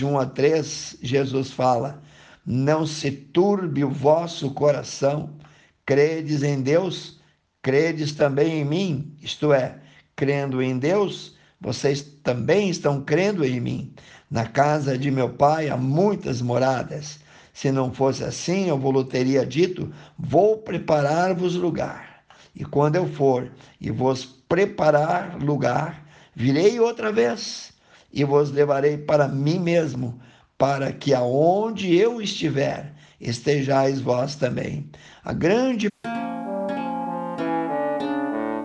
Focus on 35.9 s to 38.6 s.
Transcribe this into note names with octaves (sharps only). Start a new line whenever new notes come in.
A#3
F3 C#4
G3
C#4
F3 A#3
F3
E3 C#4
D3
C#3 D4
A2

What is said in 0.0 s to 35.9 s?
1 a 3, Jesus fala: Não se turbe o vosso coração, credes em Deus, credes também em mim, isto é, crendo em Deus, vocês também estão crendo em mim. Na casa de meu pai há muitas moradas. Se não fosse assim, eu vos teria dito: Vou preparar-vos lugar. E quando eu for e vos preparar lugar, virei outra vez e vos levarei para mim mesmo, para que aonde eu estiver, estejais vós também. A grande